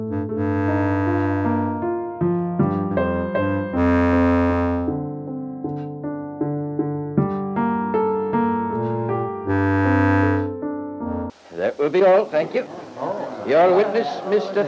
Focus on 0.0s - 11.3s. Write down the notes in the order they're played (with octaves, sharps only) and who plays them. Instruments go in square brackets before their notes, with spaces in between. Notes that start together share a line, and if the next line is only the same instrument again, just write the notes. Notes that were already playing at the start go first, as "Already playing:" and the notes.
Already playing: [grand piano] A2 A3
[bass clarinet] G2
[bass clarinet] G2 [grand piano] A3
[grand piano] D#4
F4
A#3
F4
F3
[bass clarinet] G2 [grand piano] G3
[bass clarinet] G2
[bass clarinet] F2 [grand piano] C5
[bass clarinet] G2 [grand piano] C5
[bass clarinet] F2 [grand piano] C4
[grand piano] C4
C4
D3
C4
D3
D4
D3
D3
G3
A#3
A4
A#3
[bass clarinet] A#2 [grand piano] A3
[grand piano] G4
[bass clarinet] G2 [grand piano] G4
[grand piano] C4
A4
D4
[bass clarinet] F2 [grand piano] A#3